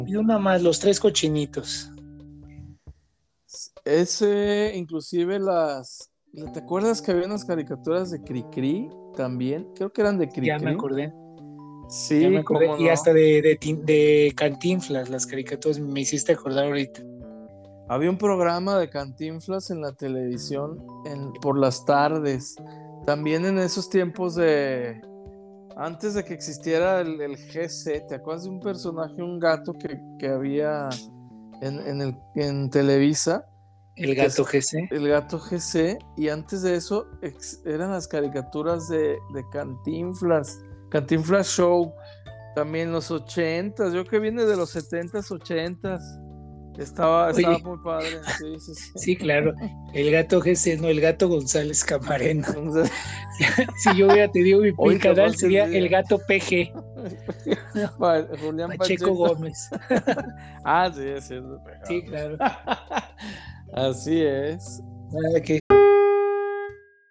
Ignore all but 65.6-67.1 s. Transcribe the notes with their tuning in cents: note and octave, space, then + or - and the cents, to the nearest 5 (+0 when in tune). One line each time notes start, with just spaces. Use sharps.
G#4 -45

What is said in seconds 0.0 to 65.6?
Y una más, los tres cochinitos. Ese, inclusive las. ¿Te acuerdas que había unas caricaturas de Cricri también? Creo que eran de Cricri. Ya me acordé. Sí, Y hasta de, de, Cantinflas, las caricaturas, me hiciste acordar ahorita. Había un programa de Cantinflas en la televisión en, por las tardes. También en esos tiempos de. Antes de que existiera el, GC, ¿te acuerdas de un personaje, un gato que, había en, el, en Televisa? El gato GC. El gato GC. Y antes de eso eran las caricaturas de, de Cantinflas. Cantinflas Show. También los ochentas. Yo que viene de los setentas, ochentas. Estaba, estaba muy padre. Sí, claro. El gato GC, no, el gato González Camarena. si yo hubiera tenido mi, mi canal, sería el gato PG. Julián Pacheco, Gómez. ah, sí, sí. Sí, claro. Así es.